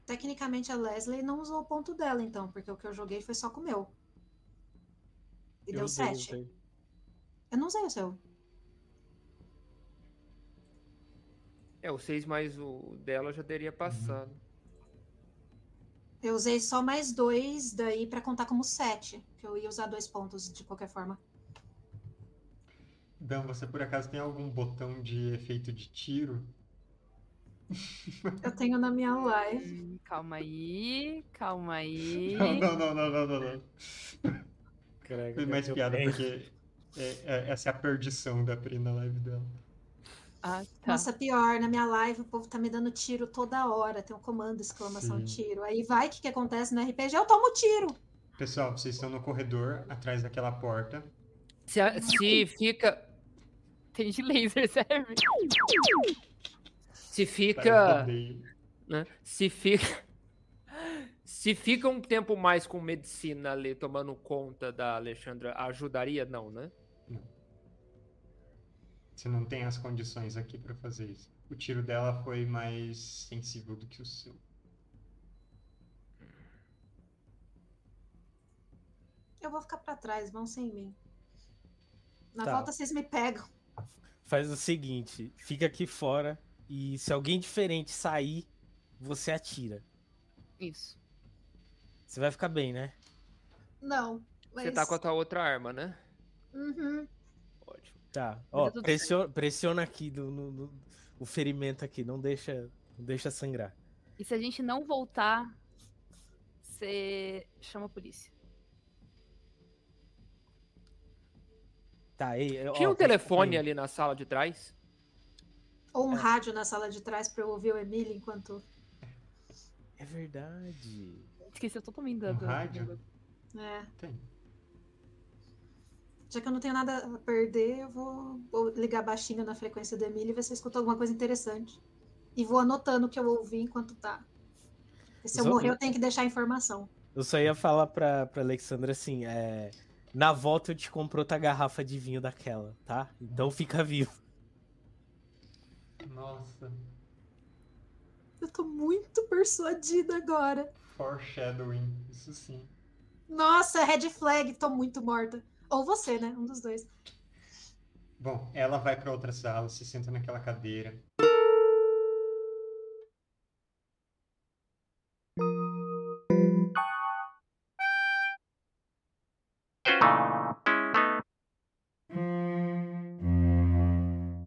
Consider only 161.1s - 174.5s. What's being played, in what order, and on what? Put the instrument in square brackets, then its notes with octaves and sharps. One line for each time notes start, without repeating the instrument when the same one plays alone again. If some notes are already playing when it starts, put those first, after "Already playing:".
[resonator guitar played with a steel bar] A4 A#4
[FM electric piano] F3 A#4 D#6
F3 G3 B4
G5 A5 C#6 D#6 F#6
[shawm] G5
[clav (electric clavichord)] C#4 F4 F#4 B4 C5 G5
A#2 C#3 E3 A3 D#4
G#3 C#4 E4
A3 B3 D#4
[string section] F3
F2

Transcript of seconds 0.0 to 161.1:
Tecnicamente a Leslie não usou o ponto dela, então, porque o que eu joguei foi só com o meu. E Eu deu usei, sete. usei. Eu não usei o seu. É, o 6 mais o dela já teria passado. Eu usei só mais dois daí pra contar como sete. Que eu ia usar dois pontos de qualquer forma. Dan, você por acaso tem algum botão de efeito de tiro? Eu tenho na minha live. Calma aí, calma aí. Não, não, não, não, não, não, não. Caraca, Foi mais piada porque é- é- essa é a perdição da Pri na live dela. Ah, tá. Nossa, pior, na minha live o povo tá me dando tiro toda hora. Tem um comando, exclamação Sim. tiro. Aí vai, o que, que acontece no RPG? Eu tomo tiro. Pessoal, vocês estão no corredor, atrás daquela porta. Se, a- se fica. Tem de laser, serve? Se Tá, fica. odeio. né? Se fica. Se fica um tempo mais com medicina ali tomando conta da Alexandra, ajudaria? Não, né? Você não tem as condições aqui pra fazer isso. O tiro dela foi mais sensível do que o seu. Eu vou ficar pra trás, vão sem mim. Na Tá. volta vocês me pegam. Faz o seguinte, fica aqui fora e se alguém diferente sair, você atira. Isso. Você vai ficar bem, né? Não. Mas... Você tá com a tua outra arma, né? Uhum. Ótimo. Tá. Ó, pressiona, pressiona aqui no, no- no- o ferimento aqui, não deixa, não deixa sangrar. E se a gente não voltar, você chama a polícia. Tá, ó, Tinha um desculpa telefone aí. ali na sala de trás? Ou um É. rádio na sala de trás pra eu ouvir o Emílio enquanto. É verdade. Esqueceu totalmente da. Um da- rádio? É. Tem. Já que eu não tenho nada a perder, eu vou, vou ligar baixinho na frequência do Emílio e ver se eu escuto alguma coisa interessante. E vou anotando o que eu ouvi enquanto tá. Porque se eu morrer, eu tenho que deixar a informação. Eu só ia falar pra, pra Alexandra assim, é... Na volta eu te compro outra garrafa de vinho daquela, tá? Então fica vivo. Nossa. Eu tô muito persuadida agora. Foreshadowing, isso sim. Nossa, red flag, tô muito morta. Ou você, né? Um dos dois. Bom, ela vai para outra sala, se senta naquela cadeira.